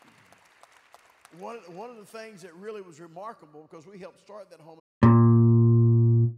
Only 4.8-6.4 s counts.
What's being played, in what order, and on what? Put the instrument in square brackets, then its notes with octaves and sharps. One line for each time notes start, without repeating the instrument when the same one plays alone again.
[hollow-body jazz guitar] A#2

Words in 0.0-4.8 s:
one, one of the things that really was remarkable because we helped start that home